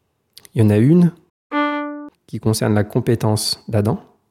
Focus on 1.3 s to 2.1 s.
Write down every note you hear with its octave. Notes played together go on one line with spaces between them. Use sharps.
D4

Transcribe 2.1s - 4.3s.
qui concerne la compétence d'Adam,